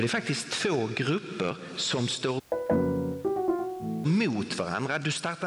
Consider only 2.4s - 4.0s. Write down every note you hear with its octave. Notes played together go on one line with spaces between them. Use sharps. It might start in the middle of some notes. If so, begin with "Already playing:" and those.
B4
F2 C#3 F#3 A#3 B4
G4
F#4
F4
F#4
A2 E3 A3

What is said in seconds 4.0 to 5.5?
mot varandra. Du startar